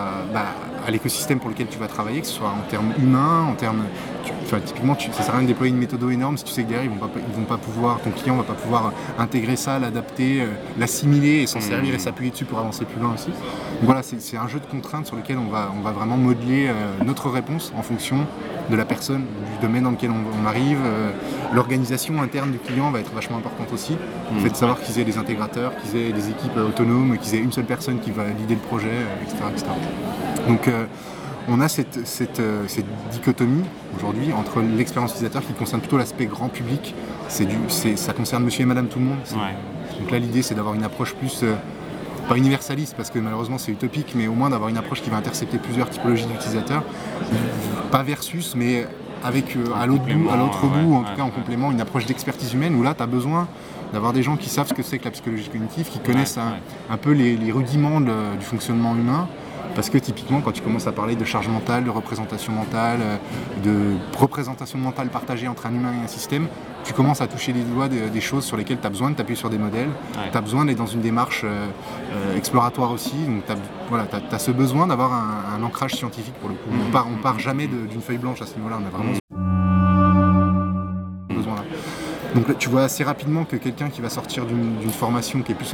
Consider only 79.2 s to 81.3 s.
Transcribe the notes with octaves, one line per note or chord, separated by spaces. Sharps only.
F#2 D4